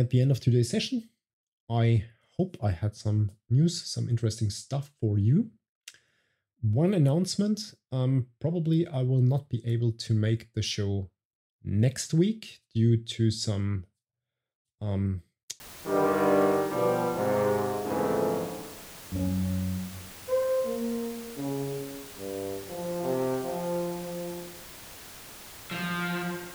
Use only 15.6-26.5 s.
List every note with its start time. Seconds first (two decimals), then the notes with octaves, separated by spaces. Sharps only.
15.86 G2 D3 D#3 G3
16.70 B2 F3 G3
17.14 G#2 C3
17.84 A#1 F2 G#2 C#3 E3 A3
19.12 F#2 C#4
20.28 C5
20.65 A#3
21.37 C#3
22.17 G2
22.68 F3
23.03 C3
23.44 F3
24.01 F3
25.71 F3